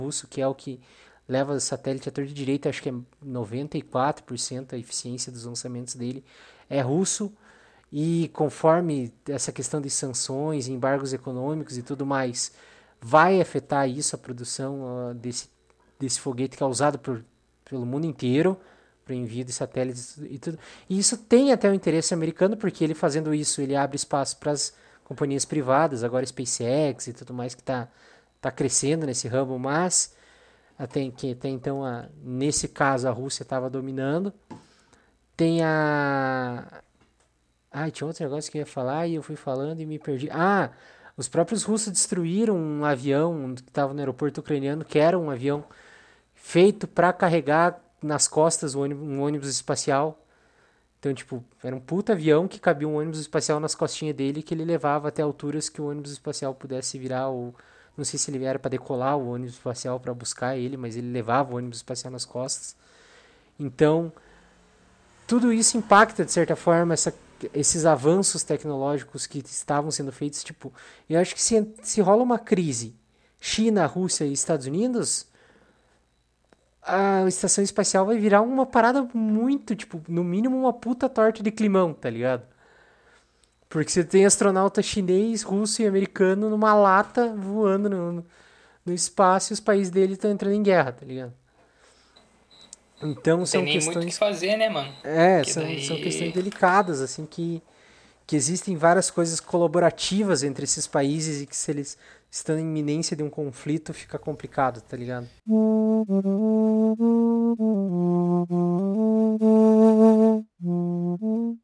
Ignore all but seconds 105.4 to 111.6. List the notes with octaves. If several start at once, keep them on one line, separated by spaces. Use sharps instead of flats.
A3
G3
G3
A3
A#3
A3
G3
F3
F3
G3
A3
A3
F3
A3
A#3